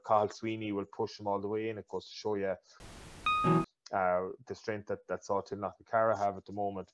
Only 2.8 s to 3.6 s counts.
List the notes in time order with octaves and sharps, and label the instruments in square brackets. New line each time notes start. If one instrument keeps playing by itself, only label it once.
[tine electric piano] D#6
[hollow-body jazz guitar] B2 E3 F#3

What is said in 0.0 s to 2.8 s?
Cathal Sweeney will push him all the way in. It goes to show you